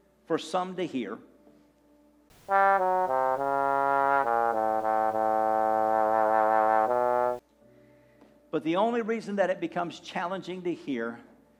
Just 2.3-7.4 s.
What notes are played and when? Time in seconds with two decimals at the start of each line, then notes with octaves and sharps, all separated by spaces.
2.50 G3
2.79 F#3
3.08 C3
3.37 C#3
4.24 A#2
4.53 A2
4.82 A2
5.12 A2
6.88 B2